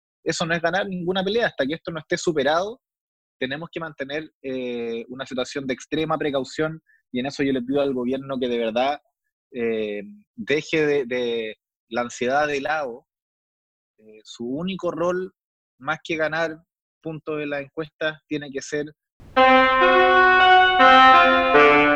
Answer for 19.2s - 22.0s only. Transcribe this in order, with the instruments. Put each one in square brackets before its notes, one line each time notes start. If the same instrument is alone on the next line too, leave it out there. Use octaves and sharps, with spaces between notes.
[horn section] C4
F#4
F#5
C4
F4
D3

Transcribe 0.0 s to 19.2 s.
Eso no es ganar ninguna pelea. Hasta que esto no esté superado, tenemos que mantener eh, una situación de extrema precaución y en eso yo le pido al gobierno que de verdad eh, deje de, de la ansiedad de lado. Eh, su único rol, más que ganar puntos de las encuestas, tiene que ser